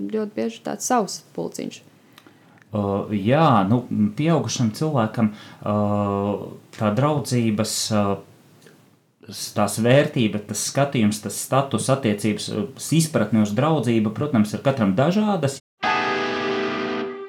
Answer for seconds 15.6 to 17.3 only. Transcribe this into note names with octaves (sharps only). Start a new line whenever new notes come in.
A3 B3 D#4 G4 G#4 F#5 G#5 A5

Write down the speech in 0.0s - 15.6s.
ļoti bieži ir tāds savs pulciņš. Uh, jā, nu, pieaugušam cilvēkam uh, tā draudzības. Uh, tās vērtības, tas skatījums, tas status, attiecības, uh, izpratne uz draudzību, protams, ir katram dažādas.